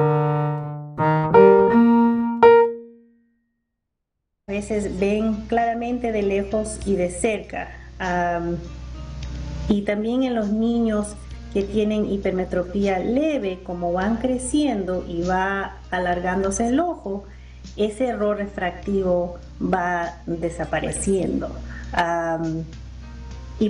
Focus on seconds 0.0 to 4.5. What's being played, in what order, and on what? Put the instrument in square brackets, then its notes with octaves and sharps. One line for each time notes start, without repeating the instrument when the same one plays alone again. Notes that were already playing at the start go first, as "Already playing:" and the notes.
Already playing: [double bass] D3 [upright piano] A#4
[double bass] D#3
[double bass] G3 [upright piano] A#4
[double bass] A#3
[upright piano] A#4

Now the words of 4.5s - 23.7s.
veces ven claramente de lejos y de cerca. y también en los niños que tienen hipermetropía leve, como van creciendo y va alargándose el ojo, ese error refractivo va desapareciendo. Y